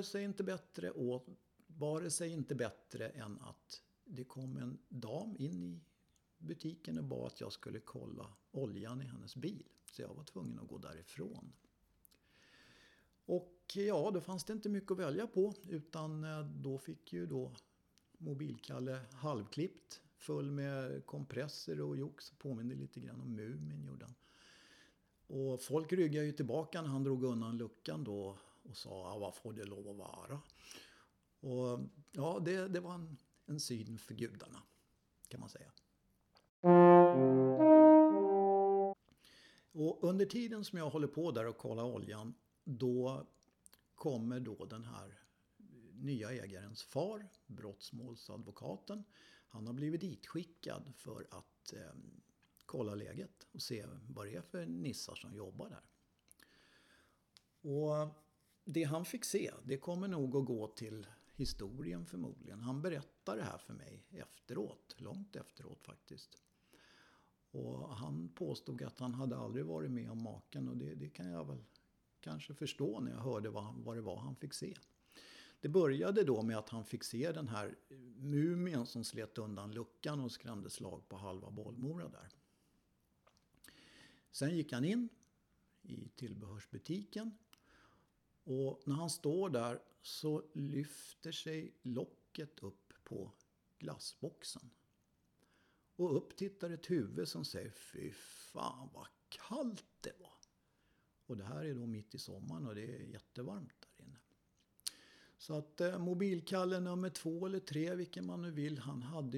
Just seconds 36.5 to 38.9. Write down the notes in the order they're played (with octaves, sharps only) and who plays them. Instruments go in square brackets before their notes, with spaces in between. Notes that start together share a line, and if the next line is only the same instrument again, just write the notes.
[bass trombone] F3
C3
D#4
G3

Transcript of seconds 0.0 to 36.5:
sig inte bättre, och, bar det sig inte bättre än att det kom en dam in i butiken och bad att jag skulle kolla oljan i hennes bil. Så jag var tvungen att gå därifrån. Och eh, ja, då fanns det inte mycket att välja på utan eh, då fick ju då mobilkalle halvklippt full med kompresser och jox. Påminner lite grann om Mumin gjorde han. Och folk ryggade ju tillbaka när han drog undan luckan då och sa vad får det lov att vara? Och ja, det, det var en, en syn för gudarna kan man säga.